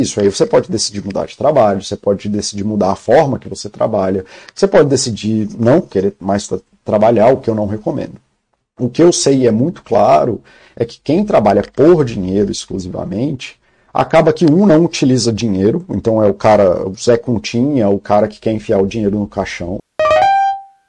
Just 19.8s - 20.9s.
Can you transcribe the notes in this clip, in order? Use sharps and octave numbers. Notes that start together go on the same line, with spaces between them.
D#5
D6
D#5
F#5
G5